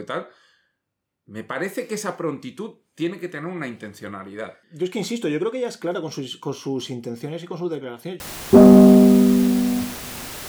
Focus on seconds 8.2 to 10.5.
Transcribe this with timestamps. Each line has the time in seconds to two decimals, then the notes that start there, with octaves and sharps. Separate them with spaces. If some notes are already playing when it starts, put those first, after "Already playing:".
8.53 G3 B3 D#5